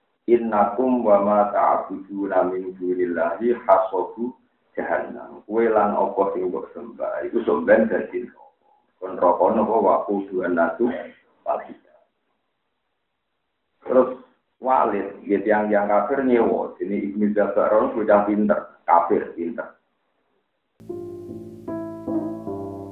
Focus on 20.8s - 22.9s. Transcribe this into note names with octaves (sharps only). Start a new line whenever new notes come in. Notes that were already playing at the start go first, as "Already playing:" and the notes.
Already playing: A1
G2 F4
A1
A1 E4
A1 E4
D#4
E4
G2